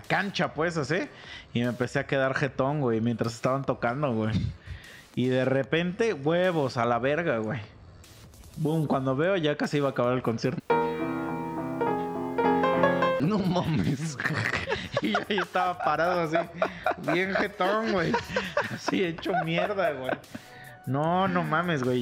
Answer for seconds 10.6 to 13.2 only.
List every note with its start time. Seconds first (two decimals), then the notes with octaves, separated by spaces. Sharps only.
10.70 E2 A#4
10.99 C3 E3
11.28 E2
11.56 C3 E3
11.81 A#4
11.86 F2 G#4
12.15 C3 F3
12.38 A#4
12.44 F2 G#4
12.63 C5
12.73 C3 F3
12.83 C#5
13.02 C5